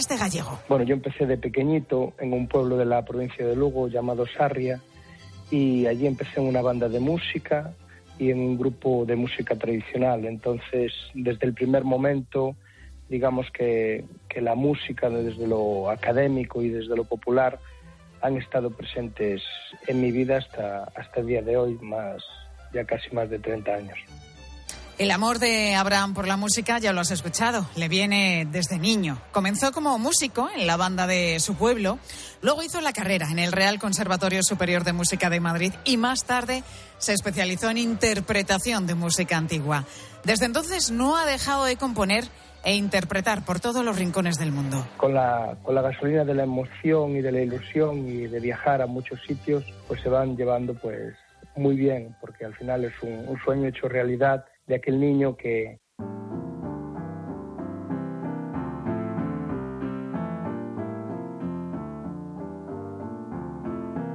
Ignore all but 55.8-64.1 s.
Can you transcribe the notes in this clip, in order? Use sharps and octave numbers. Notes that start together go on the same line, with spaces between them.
A2 G3 D4
E2 C3 F3 A#3 E4
D2 D3 G3 D4
G2 E3 A#3
D2 D3 G3 C4
G2 F3 C4 E4
C3 E3 G3 C4
C3 E3 A#3 D4
D2 C3 F3 C4
A2 F3 A3 C4 E4
E2 D3 A3 C4
C2 C3 G3
C3 G3 C4
F2 E3 A3
A#2 G3 D4
A2 G3 A#3 E4
C3 F3 A#3 E4
F2 C3 F3 C4
D2 D3 A3 E4
F2 D3 F3
E2 E3 G3 D4
G2 D3 G3 A#3 D4
A#2 A3 D4
D2 C3 F3
F2 C3 F3 A3 E4
C3 E3 A#3